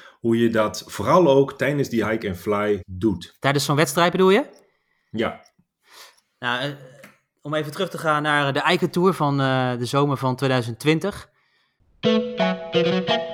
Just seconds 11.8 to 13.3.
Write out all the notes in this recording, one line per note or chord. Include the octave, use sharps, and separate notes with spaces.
A3 B4
F#3 E5 G#5
F3 B4
F3
F#3
A#3 E5 G#5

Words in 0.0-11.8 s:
hoe je dat vooral ook tijdens die hike and fly doet. Tijdens zo'n wedstrijd bedoel je? Ja. Nou, om even terug te gaan naar de Eikentour van de zomer van 2020